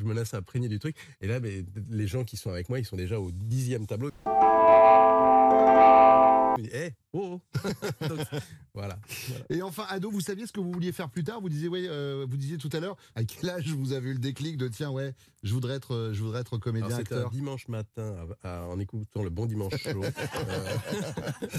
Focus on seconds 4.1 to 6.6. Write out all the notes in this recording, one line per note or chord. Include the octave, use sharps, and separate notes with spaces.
A3 G4
E4 A4
C4 E4
E4 G4
C3
C3
A3 C5
A4
G4
E4 A4
C4
C3